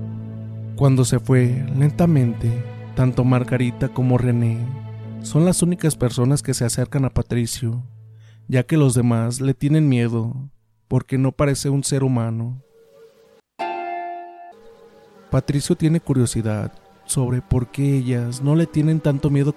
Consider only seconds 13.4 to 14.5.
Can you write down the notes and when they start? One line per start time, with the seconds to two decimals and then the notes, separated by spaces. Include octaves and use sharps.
13.59 F4 F5 G5 A5